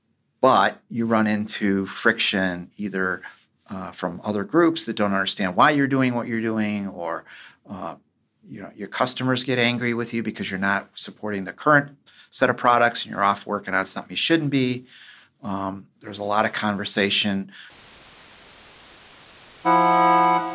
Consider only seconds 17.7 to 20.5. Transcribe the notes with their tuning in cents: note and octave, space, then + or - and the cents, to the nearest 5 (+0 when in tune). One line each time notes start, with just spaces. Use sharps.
F3 +0 E4 +0 F#5 +0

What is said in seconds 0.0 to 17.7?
but you run into friction either uh, from other groups that don't understand why you're doing what you're doing or uh, you know your customers get angry with you because you're not supporting the current set of products and you're off working on something you shouldn't be. Um, there's a lot of conversation,